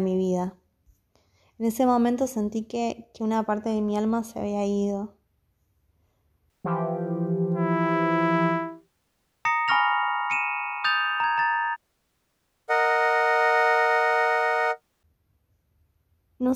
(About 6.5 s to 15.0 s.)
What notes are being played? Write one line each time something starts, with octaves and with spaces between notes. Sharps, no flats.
E3 F3 G4
E4
A#5 D#6 A#6 C#7
G#5 B5 C#6 F6 A#6 F7
C#7 D#7 E7
D#6 G6 A6 F7
A#5 G#6
A#5 A6
A#4 D#5 F#5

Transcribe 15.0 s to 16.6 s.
no